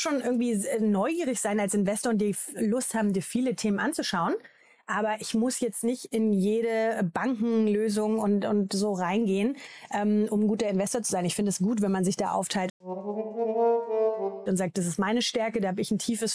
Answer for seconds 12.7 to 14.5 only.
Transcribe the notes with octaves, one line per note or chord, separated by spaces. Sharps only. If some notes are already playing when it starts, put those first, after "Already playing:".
F#3
G3
G#3
A3
A#3
A3
A#3
A3
G3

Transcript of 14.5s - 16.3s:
und sagt, das ist meine Stärke, da habe ich ein tiefes